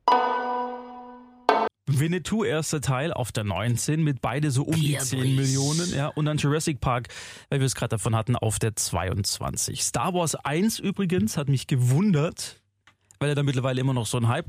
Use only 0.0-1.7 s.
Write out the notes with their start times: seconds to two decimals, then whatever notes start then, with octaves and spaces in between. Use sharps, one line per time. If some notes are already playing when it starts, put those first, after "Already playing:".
0.08 B3 B5
1.49 A3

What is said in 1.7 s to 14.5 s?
Winnetou erster Teil auf der 19 mit beide so um die Pierre 10 Brice. Millionen, ja, und dann Jurassic Park, weil wir es gerade davon hatten, auf der 22. Star Wars 1 übrigens hat mich gewundert, weil er da mittlerweile immer noch so ein Hype Mhm.